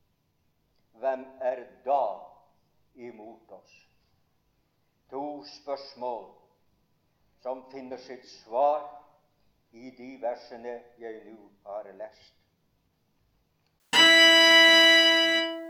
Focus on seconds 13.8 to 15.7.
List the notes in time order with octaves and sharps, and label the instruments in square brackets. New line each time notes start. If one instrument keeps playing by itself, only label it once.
[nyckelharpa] E4 B5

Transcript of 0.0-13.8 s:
hvem er da imot oss? To spørsmål som finner sitt svar i de versene jeg nå har lest.